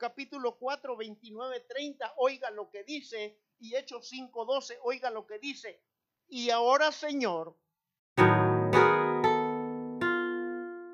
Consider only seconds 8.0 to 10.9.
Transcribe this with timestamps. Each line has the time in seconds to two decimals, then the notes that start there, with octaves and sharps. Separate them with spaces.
8.17 A2 D#3 F#3 B3
8.73 B3 F#4 G#4 A#4
9.24 A4
10.01 F4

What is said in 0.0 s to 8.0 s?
capítulo 4, 29, 30, oiga lo que dice, y Hechos 5, 12, oiga lo que dice. Y ahora, Señor,